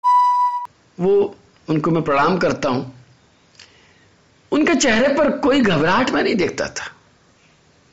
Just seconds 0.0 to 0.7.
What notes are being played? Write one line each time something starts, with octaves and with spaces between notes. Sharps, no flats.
B5